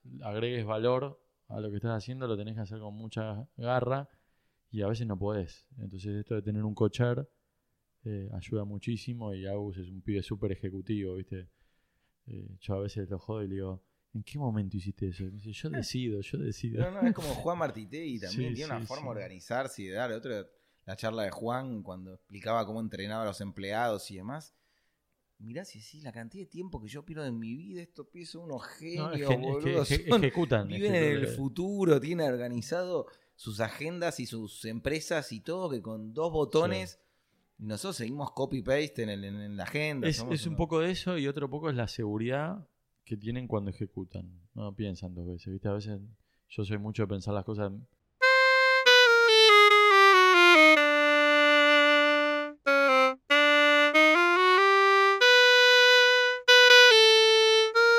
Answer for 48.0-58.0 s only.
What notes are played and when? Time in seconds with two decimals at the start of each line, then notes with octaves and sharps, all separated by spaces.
48.23 C5
48.86 B4
49.07 A#4
49.28 A4
49.49 G#4
49.70 G#4
49.91 G4
50.13 F#4
50.34 F4
50.55 D#4
50.77 D4
52.67 C#4
52.89 C4
53.31 D4
53.94 D#4
54.15 F4
54.37 F#4
54.58 G4
55.22 B4
56.48 B4
56.70 B4
56.91 A4
57.76 A#4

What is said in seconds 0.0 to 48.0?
agregues valor, a lo que estás haciendo, lo tenés que hacer con mucha garra y a veces no podés. Entonces esto de tener un cocher eh, ayuda muchísimo y Agus es un pibe súper ejecutivo, ¿viste? Eh, yo a veces lo jodo y le digo, ¿en qué momento hiciste eso? dice, yo decido, yo decido. No, no, es como Juan Martité también tiene una forma de organizarse y de dar. Otra, la charla de Juan cuando explicaba cómo entrenaba a los empleados y demás mirá si sí, la cantidad de tiempo que yo pierdo en mi vida, estos pies son unos genios, boludo. ejecutan. Viven en el futuro, tienen organizado sus agendas y sus empresas y todo, que con dos botones... Nosotros seguimos copy-paste en, la agenda. Es, es un poco de eso y otro poco es la seguridad que tienen cuando ejecutan. No piensan dos veces, ¿viste? A veces yo soy mucho de pensar las cosas